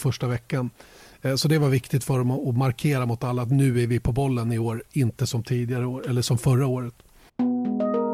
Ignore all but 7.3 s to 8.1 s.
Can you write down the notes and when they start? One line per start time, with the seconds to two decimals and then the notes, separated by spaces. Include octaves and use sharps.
7.39 B3
7.65 G#3
7.80 D#5
7.94 A#4